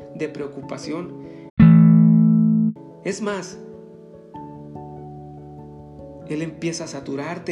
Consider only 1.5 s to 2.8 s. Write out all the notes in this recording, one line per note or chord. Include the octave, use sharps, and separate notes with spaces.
E3 A3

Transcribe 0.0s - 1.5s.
de preocupación.